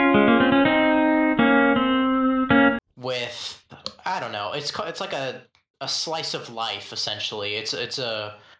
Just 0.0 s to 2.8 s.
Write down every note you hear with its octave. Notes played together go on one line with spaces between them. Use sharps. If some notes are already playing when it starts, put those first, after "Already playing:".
Already playing: C#4 F4
G#3
A#3
C4
C#4
C4 D#4
A#3 C#4
C4
A#3 C#4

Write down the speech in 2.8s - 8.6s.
with I don't know. It's it's like a a slice of life essentially. It's it's a